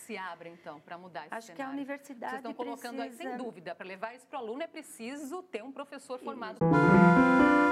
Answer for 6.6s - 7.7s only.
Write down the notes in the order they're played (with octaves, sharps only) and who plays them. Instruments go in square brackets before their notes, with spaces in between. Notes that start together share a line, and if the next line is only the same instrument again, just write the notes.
[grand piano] E3
[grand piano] D3 [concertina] F4 B4 F5
[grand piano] F3
G3
F3
C4
D4